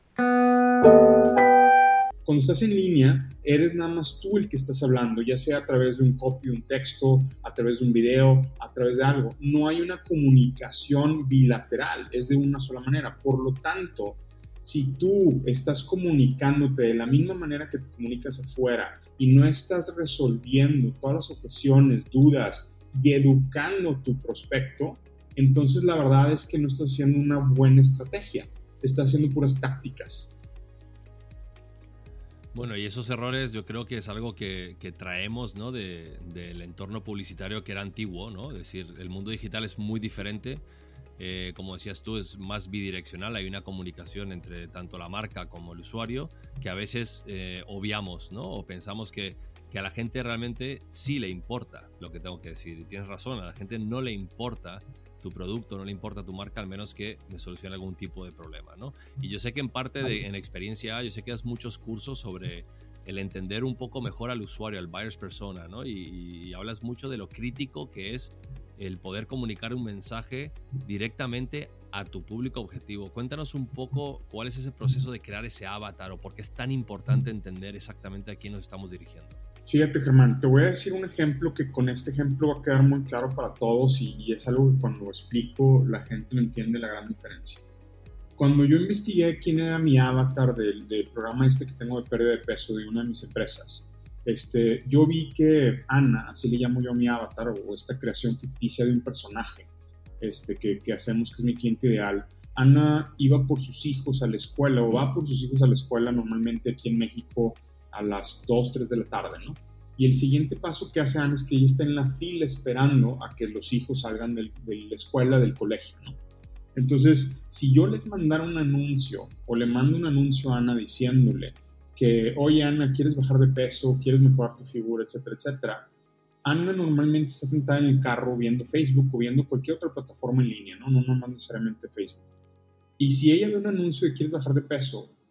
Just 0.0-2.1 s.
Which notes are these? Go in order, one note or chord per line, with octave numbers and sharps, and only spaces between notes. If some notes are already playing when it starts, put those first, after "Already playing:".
B3
D#2 A4 D#5
B4 G5 B6